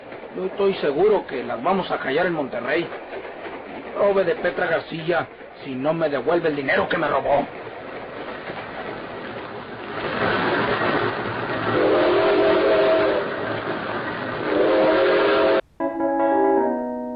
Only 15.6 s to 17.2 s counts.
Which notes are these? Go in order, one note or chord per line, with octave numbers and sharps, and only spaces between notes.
C#4 E4
C#4 E4
C#4 E4
D#4 G4
C#4 E4
B3 D#4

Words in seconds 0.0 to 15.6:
Yo estoy seguro que las vamos a callar en Monterrey. Robe de Petra García si no me devuelve el dinero que me robó.